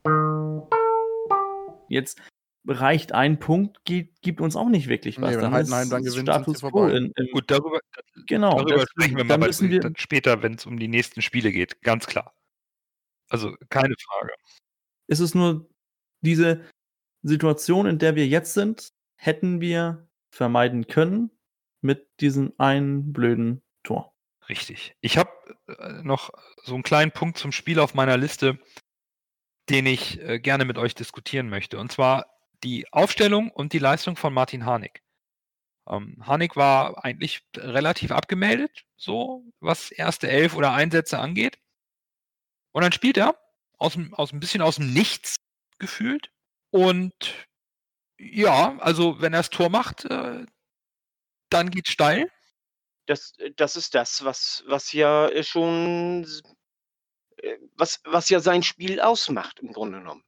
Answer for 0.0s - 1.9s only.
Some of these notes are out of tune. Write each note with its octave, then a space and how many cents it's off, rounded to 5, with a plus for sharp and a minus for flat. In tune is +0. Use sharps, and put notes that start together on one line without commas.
D#3 -15
A4 +40
G4 +5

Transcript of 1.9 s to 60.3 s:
Jetzt reicht ein Punkt, geht, gibt uns auch nicht wirklich was. Nee, wenn Heidenheim dann ist gewinnt, Status quo. vorbei. In, in, Gut, darüber, genau, darüber deswegen, sprechen wir mal dann bei, müssen wir, dann später, wenn es um die nächsten Spiele geht, ganz klar. Also keine Frage. ist es nur diese Situation, in der wir jetzt sind, hätten wir vermeiden können mit diesem einen blöden Tor. Richtig. Ich habe äh, noch so einen kleinen Punkt zum Spiel auf meiner Liste, den ich äh, gerne mit euch diskutieren möchte. Und zwar die Aufstellung und die Leistung von Martin Harnik. Ähm, Harnik war eigentlich relativ abgemeldet, so was erste Elf oder Einsätze angeht. Und dann spielt er aus, aus ein bisschen aus dem Nichts gefühlt. Und ja, also wenn er das Tor macht, äh, dann geht's steil. Das, das ist das, was, was ja äh, schon, äh, was, was ja sein Spiel ausmacht, im Grunde genommen.